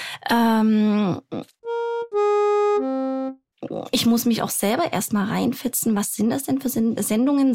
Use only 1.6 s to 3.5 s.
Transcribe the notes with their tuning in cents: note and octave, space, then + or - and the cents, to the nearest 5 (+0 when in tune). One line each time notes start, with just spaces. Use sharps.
A#4 +5
G#4 -5
C4 +20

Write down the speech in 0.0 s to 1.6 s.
Ähm,